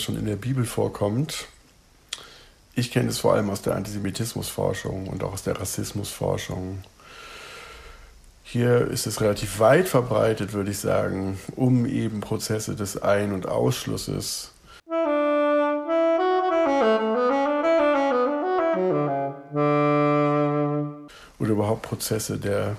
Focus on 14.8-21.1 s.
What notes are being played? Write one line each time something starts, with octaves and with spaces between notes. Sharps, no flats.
E4
D4
E4
F#4
F#4
E4
C#4
A3
A3
B3
C#4
D4
E4
D4
C#4
B3
D4
F#4
E4
F#3
D3
C#3
D3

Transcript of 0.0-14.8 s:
schon in der Bibel vorkommt. Ich kenne es vor allem aus der Antisemitismusforschung und auch aus der Rassismusforschung. Hier ist es relativ weit verbreitet, würde ich sagen, um eben Prozesse des Ein- und Ausschlusses